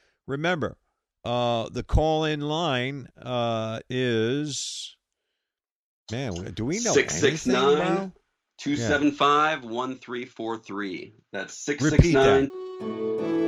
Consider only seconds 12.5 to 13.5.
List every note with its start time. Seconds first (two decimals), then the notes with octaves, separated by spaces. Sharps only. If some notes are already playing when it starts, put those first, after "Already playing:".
Already playing: F#4
12.79 B2 A3 E4 A4
13.18 E3 B3 D4 E4 A4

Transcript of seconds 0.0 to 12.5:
Remember, uh, the call in line uh, is. Man, do we know Six six anything, nine bro? 275 1343. That's Repeat 669 that.